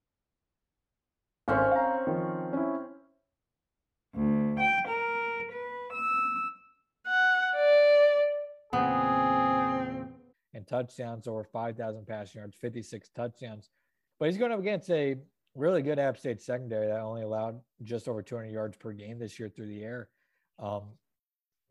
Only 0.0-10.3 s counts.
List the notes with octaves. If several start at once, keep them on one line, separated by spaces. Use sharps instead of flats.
G#1 C4 C#4 A4 C#5
F5 A#5
D#3 F3
C#4 E4
D2
G5
A#4
B4
E6
F#5
D5
E2 A#2 C#3 B3 C4 G#4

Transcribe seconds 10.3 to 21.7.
and touchdowns, over 5,000 passing yards, 56 touchdowns. But he's going up against a really good App State secondary that only allowed just over 200 yards per game this year through the air. Um,